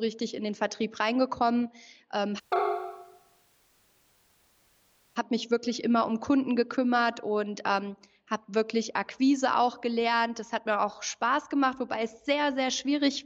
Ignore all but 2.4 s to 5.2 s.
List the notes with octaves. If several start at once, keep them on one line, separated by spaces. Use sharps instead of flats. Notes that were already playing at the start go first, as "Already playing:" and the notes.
F#4 G#4 F5 G5 C#6 E6